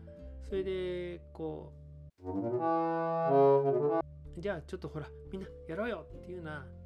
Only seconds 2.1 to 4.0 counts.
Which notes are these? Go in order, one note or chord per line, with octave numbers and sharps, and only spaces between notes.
F#2
G2
A#2
B2
E3
C#3
C#3
B2
D3
E3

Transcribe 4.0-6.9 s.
うじゃあちょっとほらみんなやろうよっていうような